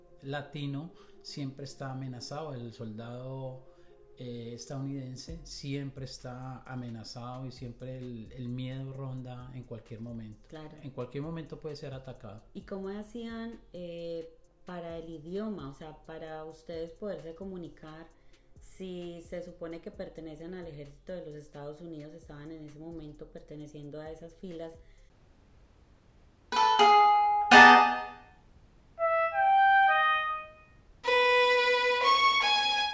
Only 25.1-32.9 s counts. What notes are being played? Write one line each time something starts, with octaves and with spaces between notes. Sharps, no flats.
A4 B4
G#4 F5
B3 G4 G#4 D#5 A5 A#5
E5
G5
D#5
B4
C#6
G#5